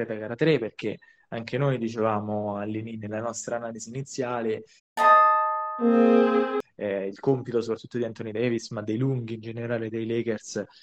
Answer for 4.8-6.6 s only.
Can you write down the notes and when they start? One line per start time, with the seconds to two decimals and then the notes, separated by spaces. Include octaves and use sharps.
4.97 C5 D#5 A5
5.81 A#3 C4 G#4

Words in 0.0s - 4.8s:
da gara 3 perché anche noi dicevamo all'inizio nella nostra analisi iniziale